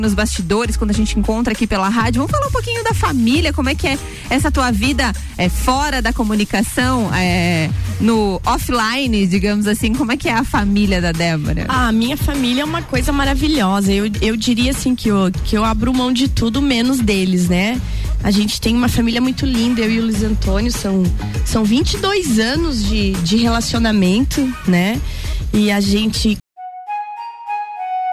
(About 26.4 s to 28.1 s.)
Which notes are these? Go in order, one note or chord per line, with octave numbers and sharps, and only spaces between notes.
F#5
G#5
A#5
G#5
F#5